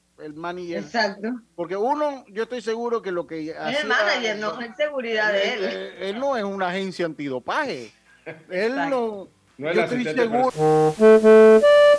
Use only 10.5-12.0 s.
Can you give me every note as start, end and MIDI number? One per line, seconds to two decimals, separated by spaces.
10.56 10.88 51
11.00 11.16 57
11.22 11.56 57
11.63 11.93 74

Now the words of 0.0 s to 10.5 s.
el manager? Exacto. Porque uno, yo estoy seguro que lo que Es hacía- el manager, no es seguridad de él. él, él no es una agencia antidopaje. Él no. No es yo el estoy asistente seguro.